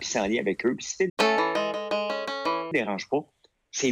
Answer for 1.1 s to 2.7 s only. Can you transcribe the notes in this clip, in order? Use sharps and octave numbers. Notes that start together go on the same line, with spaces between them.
A3 C#4 A4
E3
G#3
G#3
G#3
C#4
C#4
E3